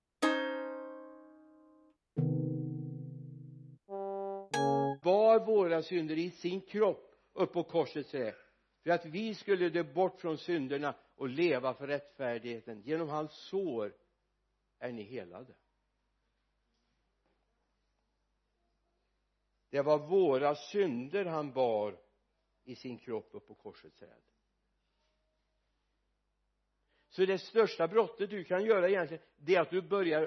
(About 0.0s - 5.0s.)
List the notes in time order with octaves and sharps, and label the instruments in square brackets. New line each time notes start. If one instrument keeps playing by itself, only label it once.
[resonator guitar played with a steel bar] C#4 D#4 C5 A5
[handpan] C3 D#3 B3 D#4 A4
[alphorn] G3
[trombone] C#3 [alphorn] A#3 [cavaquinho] G#5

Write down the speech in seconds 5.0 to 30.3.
bar våra synder i sin kropp upp på korsets trä för att vi skulle dö bort från synderna och leva för rättfärdigheten. Genom hans sår är ni helade. Det var våra synder han bar i sin kropp upp på korsets träd så det största brottet du kan göra egentligen det är att du börjar